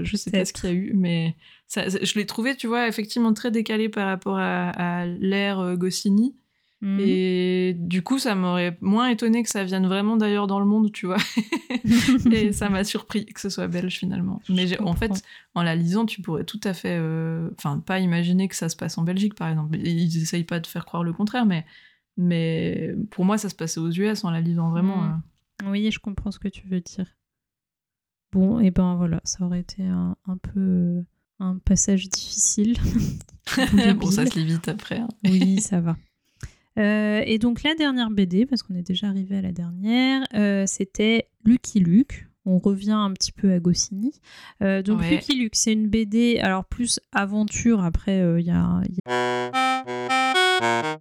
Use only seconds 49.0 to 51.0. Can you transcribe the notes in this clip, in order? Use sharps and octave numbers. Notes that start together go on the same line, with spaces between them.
B2
C4
B2
C4
F#4
A#2
D#3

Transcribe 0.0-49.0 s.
je sais pas ce qu'il y a eu, mais ça, je l'ai trouvé, tu vois, effectivement très décalé par rapport à, à l'ère Goscinny. Mhm. Et du coup, ça m'aurait moins étonné que ça vienne vraiment d'ailleurs dans le monde, tu vois. et ça m'a surpris que ce soit belge finalement. Mais en fait, en la lisant, tu pourrais tout à fait, euh, enfin, pas imaginer que ça se passe en Belgique, par exemple. Ils essayent pas de faire croire le contraire, mais, mais pour moi, ça se passait aux US en la lisant vraiment. Mhm. Euh. Oui, je comprends ce que tu veux dire. Bon, et ben voilà, ça aurait été un, un peu un passage difficile. bon, ça se lit vite après. Hein. oui, ça va. Euh, et donc la dernière BD, parce qu'on est déjà arrivé à la dernière, euh, c'était Lucky Luke. On revient un petit peu à Goscinny. Euh, donc Lucky Luke, c'est une BD, alors plus aventure, après il y, a, y,